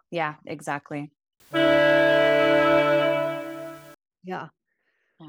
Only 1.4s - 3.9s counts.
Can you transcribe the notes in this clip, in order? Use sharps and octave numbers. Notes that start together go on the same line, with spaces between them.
D3 E4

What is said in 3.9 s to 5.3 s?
Yeah. yeah.